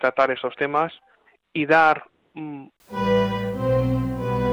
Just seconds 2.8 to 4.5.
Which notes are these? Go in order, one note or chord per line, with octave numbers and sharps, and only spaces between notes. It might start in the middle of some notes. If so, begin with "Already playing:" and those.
A1 A2 G3 B4
B1 A2 F#3 C4 C5
B1 B2 G3 B3 B4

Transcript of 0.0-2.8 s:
tratar esos temas y dar mm,